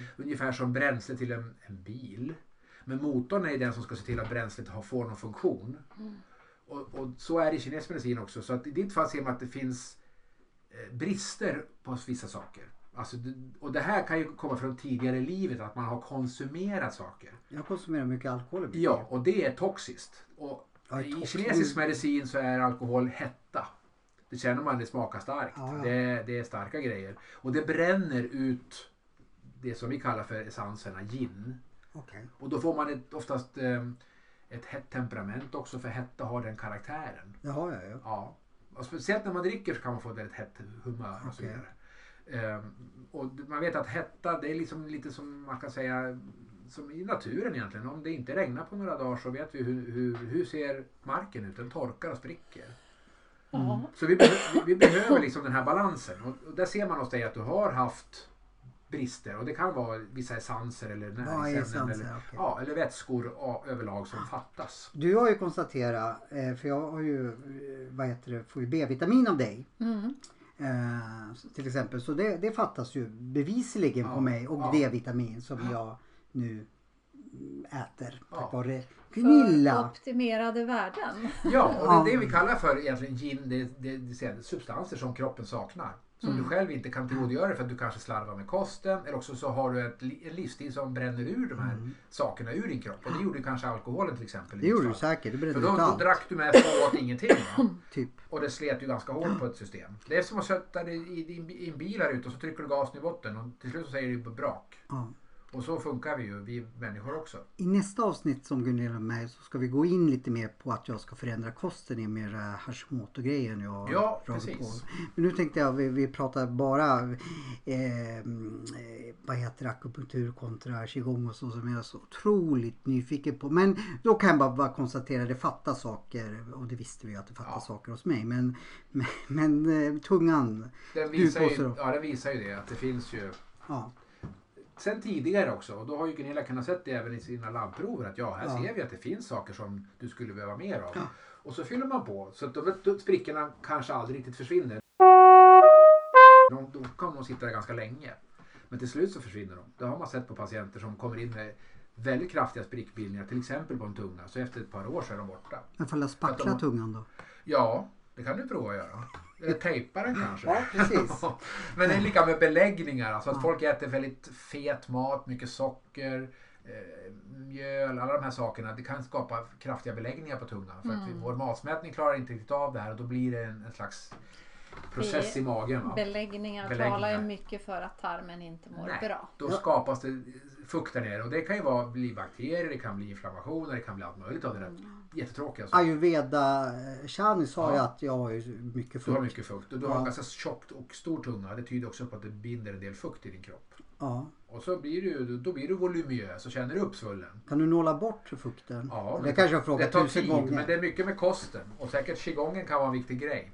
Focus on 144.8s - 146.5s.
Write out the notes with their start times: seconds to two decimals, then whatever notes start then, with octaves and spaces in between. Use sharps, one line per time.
145.01 F#4
145.62 D#5
146.15 C5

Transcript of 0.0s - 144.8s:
Ungefär som bränsle till en, en bil. Men motorn är den som ska se till att bränslet har, får någon funktion. Och, och så är det i kinesisk medicin också. Så att i ditt fall ser man att det finns eh, brister på vissa saker. Alltså, och det här kan ju komma från tidigare i livet, att man har konsumerat saker. Jag konsumerar mycket alkohol. mitt Ja, och det är toxiskt. Och Ja, I toxiskt. kinesisk medicin så är alkohol hetta. Det känner man, det smakar starkt. Ja, ja. Det, det är starka grejer. Och det bränner ut det som vi kallar för essenserna yin. Okej. Och då får man ett, oftast eh, ett hett temperament också för hetta har den karaktären. Har jag ju. Ja. Och speciellt när man dricker så kan man få ett väldigt hett humör och så vidare. Ehm, och man vet att hetta det är liksom lite som man kan säga som i naturen egentligen. Om det inte regnar på några dagar så vet vi hur, hur, hur ser marken ut. Den torkar och spricker. Ja. Så vi, vi, vi behöver liksom den här balansen. Och, och där ser man hos dig att du har haft brister. Och det kan vara vissa essenser eller näringsämnen. eller, okej. ja, eller vätskor överlag som fattas. Du har ju konstaterat, eh, för jag har ju, eh, vad heter det, får ju B-vitamin av dig. Mm. Eh, till exempel. Så det, det fattas ju bevisligen på Ja, mig. Och ja. D-vitamin som jag nu äter. Ja. Tack vare För Gunilla. optimerade värden. Ja, och Ja. det är det vi kallar för egentligen gin, det, det, det, säga substanser som kroppen saknar. Som Mm. du själv inte kan tillgodogöra dig för att du kanske slarvar med kosten eller också så har du ett, en livsstil som bränner ur de här sakerna ur din kropp. Och det gjorde ju kanske alkoholen till exempel. Det gjorde du säkert. Det För brände då, ut då allt. drack du mest och åt ingenting. Va? Typ. Och det slet ju ganska hårt på ett system. Det är som att sätta dig i din i en bil här ute och så trycker du gasen i botten och till slut så säger det brak. Ja. Och så funkar vi ju, vi människor också. I nästa avsnitt som Gunilla är med så ska vi gå in lite mer på att jag ska förändra kosten i mer Hashimoto-grejen jag Ja, precis. på. Men nu tänkte jag, vi, vi pratar bara eh, eh, vad heter akupunktur kontra qigong och så som jag är så otroligt nyfiken på. Men då kan jag bara, bara konstatera det fattas saker och det visste vi att det fattas Ja. saker hos mig. Men, men, men eh, tungan, Den visar, ju, ja, den visar ju det att det finns ju ja. Sen tidigare också och då har ju Gunilla kunnat sett det även i sina labbprover att ja, här Ja. ser vi att det finns saker som du skulle behöva mer av. Och så fyller man på så att de, de, sprickorna kanske aldrig riktigt försvinner.